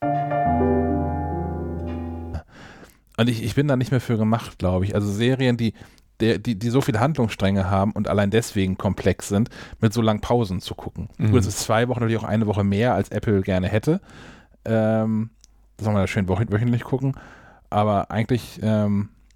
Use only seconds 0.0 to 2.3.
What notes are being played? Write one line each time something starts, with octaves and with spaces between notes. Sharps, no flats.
D3 D5 F5
D5 F5
E2
G4 B4
D3
F3
E2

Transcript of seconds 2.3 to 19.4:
Und ich, ich bin da nicht mehr für gemacht, glaube ich. Also Serien, die, der, die, die so viele Handlungsstränge haben und allein deswegen komplex sind, mit so langen Pausen zu gucken. Mhm. Gut, es ist zwei Wochen, natürlich auch eine Woche mehr, als Apple gerne hätte. Ähm, das soll man ja schön wöchentlich gucken. Aber eigentlich ähm,